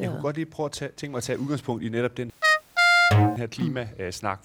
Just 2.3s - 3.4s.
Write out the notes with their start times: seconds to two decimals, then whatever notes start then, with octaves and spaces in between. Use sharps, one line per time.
2.44 D#5
2.78 F5
3.11 G#2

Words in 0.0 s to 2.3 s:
Jeg kunne godt lige prøve at tage, tænke mig at tage udgangspunkt i netop den